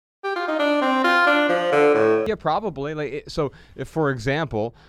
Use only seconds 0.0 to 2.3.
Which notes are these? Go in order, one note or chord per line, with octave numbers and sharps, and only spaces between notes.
G4
F4
D#4
D4
C4
F4
D4
F3
D3
A2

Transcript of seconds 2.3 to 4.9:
yeah, probably. Like, it, so, if for example,